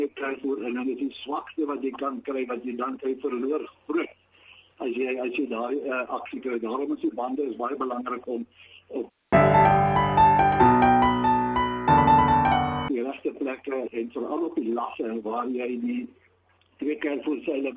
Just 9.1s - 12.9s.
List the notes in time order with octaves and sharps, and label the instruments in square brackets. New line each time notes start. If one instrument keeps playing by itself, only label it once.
[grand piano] A1 G2 D3 E5
A5
G5
B5
A5
G5
G5
B1 B2 A5
G5
B5
A5
B5
F#1 E2 D3 A5
B5
A5
B5
A5
G5
F#5